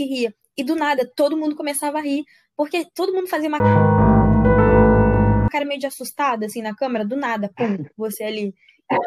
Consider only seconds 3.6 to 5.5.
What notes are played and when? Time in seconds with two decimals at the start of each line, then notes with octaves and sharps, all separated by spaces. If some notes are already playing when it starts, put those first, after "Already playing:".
Already playing: G#2 B4
3.75 D#3
3.98 A1
4.21 A1
4.45 A1 B4
4.58 A4
4.67 A1 B4
4.90 G#2
5.13 G#2